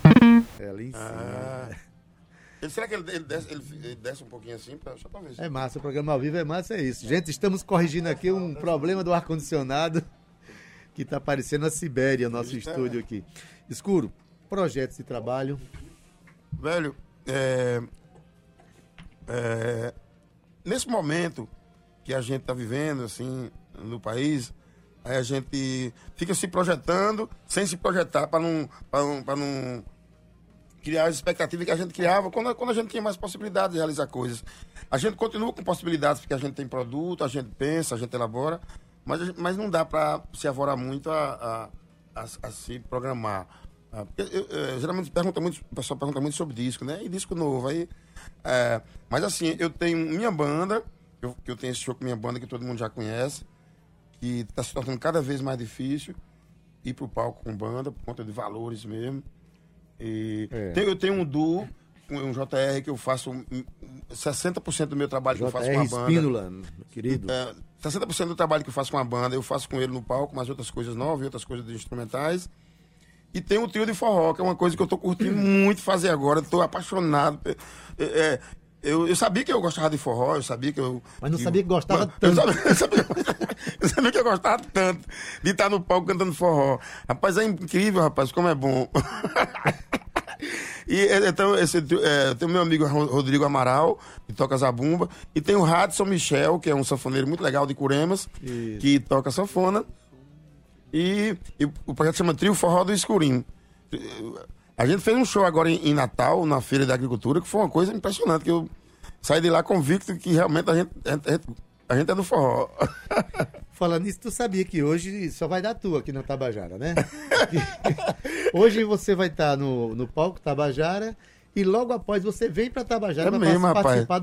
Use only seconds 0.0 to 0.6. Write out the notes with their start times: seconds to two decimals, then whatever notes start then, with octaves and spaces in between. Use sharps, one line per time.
0.05 D#3
0.10 A3
0.16 B3
0.21 A#3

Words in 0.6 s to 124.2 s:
é ali em cima. Ah. Ele, será que ele, ele desce, ele, desce um pouquinho assim? Pra, só pra ver. É massa, o programa ao vivo é massa, é isso. Gente, estamos corrigindo aqui um problema do ar-condicionado que tá parecendo a Sibéria, nosso estúdio aqui. Escuro, projetos de trabalho. Velho, é, é, nesse momento que a gente está vivendo, assim, no país, aí a gente fica se projetando sem se projetar para não, pra não, pra não criar as expectativas que a gente criava quando, quando a gente tinha mais possibilidades de realizar coisas. A gente continua com possibilidades porque a gente tem produto, a gente pensa, a gente elabora, mas, mas não dá para se avorar muito a, a, a- a se programar. Ah, porque eu- eu- geralmente pergunta muito, o pessoal pergunta muito sobre disco, né? E disco novo. Aí, é, mas assim, eu tenho minha banda, eu, que eu tenho esse show com minha banda que todo mundo já conhece, que está se tornando cada vez mais difícil ir pro palco com banda, por conta de valores mesmo. E É. tem- eu tenho um duo um JR que eu faço um- um- 60% do meu trabalho que eu faço com JR a banda. Espínola, meu querido. É, 60% do trabalho que eu faço com a banda, eu faço com ele no palco, mas outras coisas novas, outras coisas de instrumentais. E tem o trio de forró, que é uma coisa que eu tô curtindo muito fazer agora, tô apaixonado. É, é, eu, eu sabia que eu gostava de forró, eu sabia que eu. Mas não sabia que gostava Mas- tanto. Eu sabia, eu, sabia, eu sabia que eu gostava tanto de estar no palco cantando forró. Rapaz, é incrível, rapaz, como é bom. E é, então, esse, trio- é, tem o meu amigo Ro- Rodrigo Amaral, que toca zabumba, e tem o Radson Michel, que é um sanfoneiro muito legal de Curemas, Isso. que toca sanfona. E, e o projeto chama Trio Forró do Escurinho. A gente fez um show agora em, em, Natal, na Feira da Agricultura, que foi uma coisa impressionante, que eu saí de lá convicto que realmente a gente, a gente, a gente é do forró. Falando nisso, tu sabia que hoje só vai dar tu aqui na Tabajara, né? hoje você vai estar no, no palco Tabajara e logo após você vem para Tabajara é mesmo, participar rapaz.